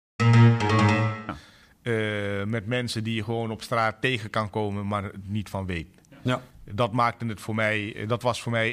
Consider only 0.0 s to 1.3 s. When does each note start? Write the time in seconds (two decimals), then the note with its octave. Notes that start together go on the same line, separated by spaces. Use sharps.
0.20 A#2
0.33 A#2
0.60 G#2
0.69 A2
0.79 G#2
0.89 A2